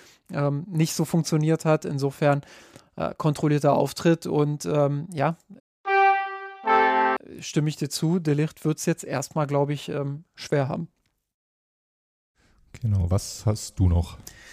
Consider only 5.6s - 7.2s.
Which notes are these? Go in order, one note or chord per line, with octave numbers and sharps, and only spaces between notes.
G4
A3 C4 G4 A4